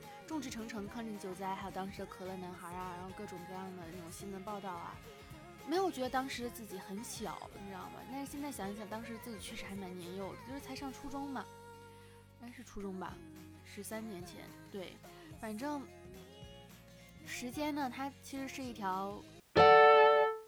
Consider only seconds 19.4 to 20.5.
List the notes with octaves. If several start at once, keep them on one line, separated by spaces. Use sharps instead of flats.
A4 D5 F#5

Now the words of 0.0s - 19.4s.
众志成城抗震救灾，还有当时的可乐男孩啊，然后各种各样的那种新闻报道啊，没有觉得当时的自己很小，你知道吗？但是现在想一想，当时自己确实还蛮年幼的，就是才上初中嘛，应该是初中吧，十三年前。对，反正时间呢，它其实是一条。